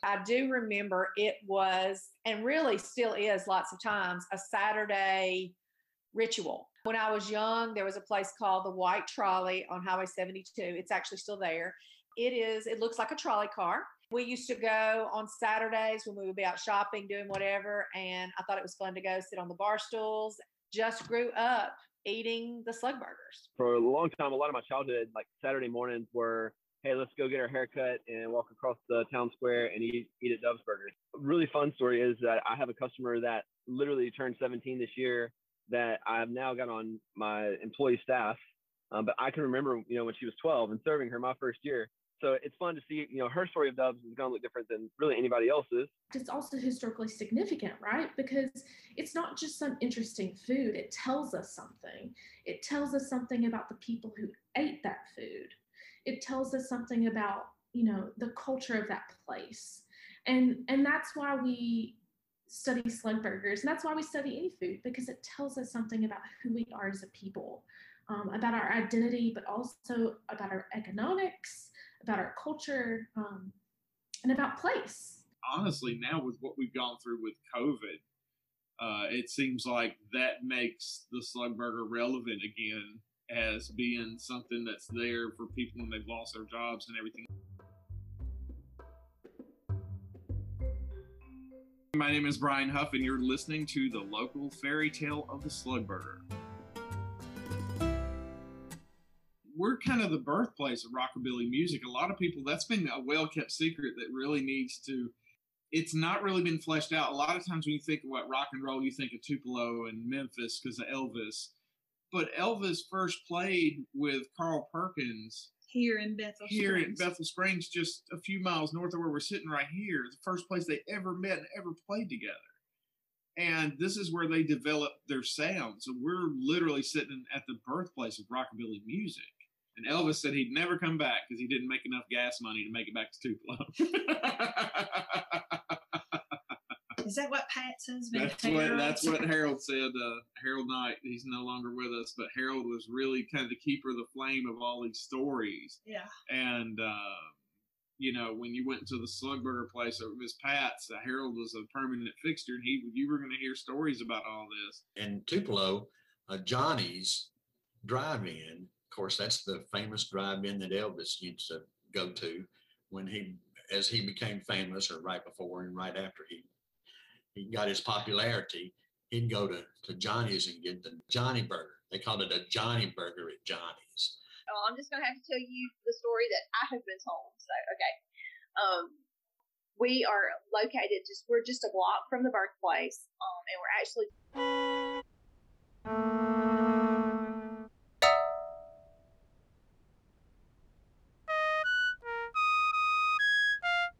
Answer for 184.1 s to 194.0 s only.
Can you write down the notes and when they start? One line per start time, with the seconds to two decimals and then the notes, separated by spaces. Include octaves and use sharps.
184.34 C#4 B4
185.87 A3 A#3
188.02 D5 E5 F#5 A#5 D#6 E6
191.29 D#5
191.64 F#6
192.05 A#4
192.36 D#6
192.73 D#6
193.19 G#6
193.64 F5